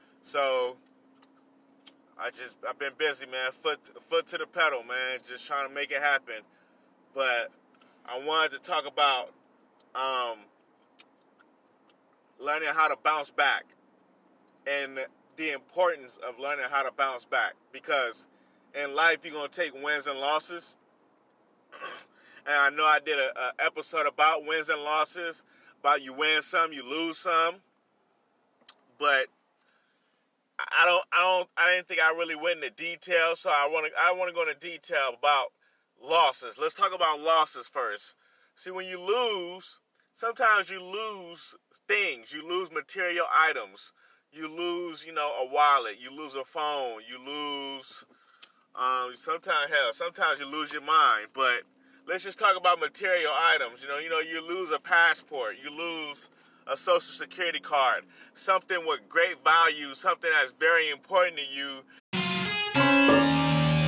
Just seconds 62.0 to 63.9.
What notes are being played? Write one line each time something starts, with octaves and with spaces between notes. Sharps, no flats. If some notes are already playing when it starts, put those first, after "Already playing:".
F#3 F4
G#4
C#4 E4 C5
D#2 D5 A#5